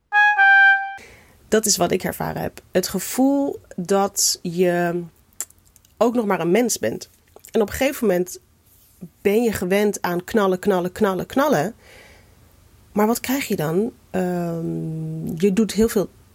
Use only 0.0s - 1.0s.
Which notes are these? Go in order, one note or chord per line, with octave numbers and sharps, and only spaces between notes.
G#5
G5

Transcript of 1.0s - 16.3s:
dat is wat ik ervaren heb. Het gevoel dat je ook nog maar een mens bent. En op een gegeven moment ben je gewend aan knallen, knallen, knallen, knallen. Maar wat krijg je dan? Um, je doet heel veel,